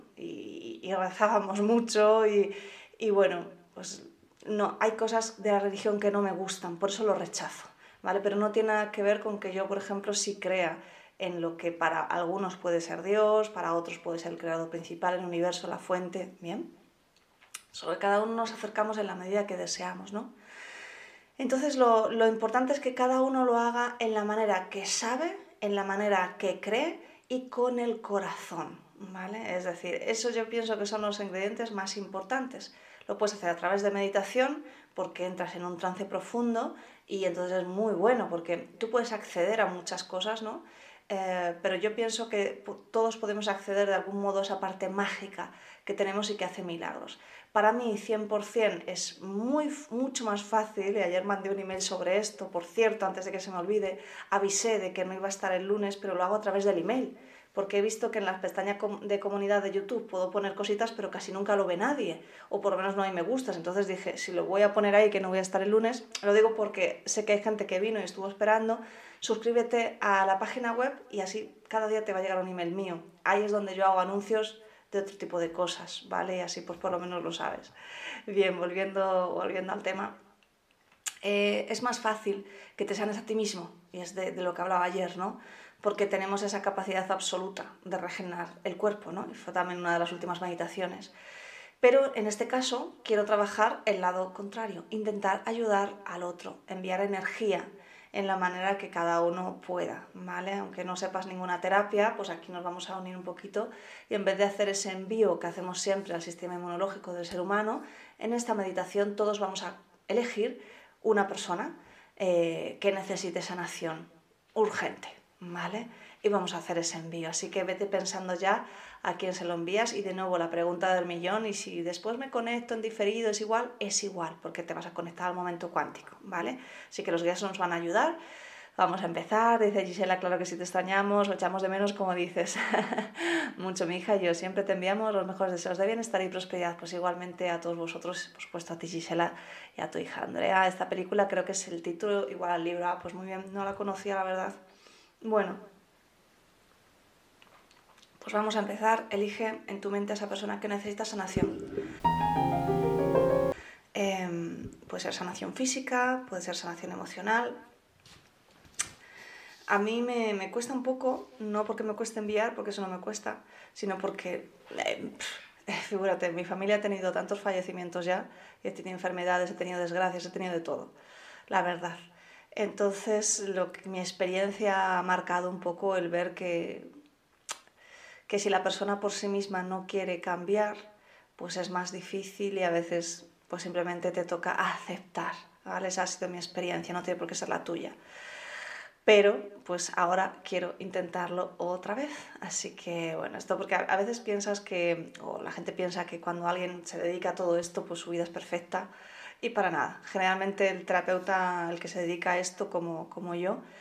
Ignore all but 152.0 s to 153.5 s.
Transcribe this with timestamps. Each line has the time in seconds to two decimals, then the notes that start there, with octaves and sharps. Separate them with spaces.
152.04 E2 A#5
152.21 G#5
152.36 C#3 F3 G5
152.52 F5
152.67 E2 G4
152.83 A#4
152.99 C#3 F3 C#5
153.15 C5
153.30 C#5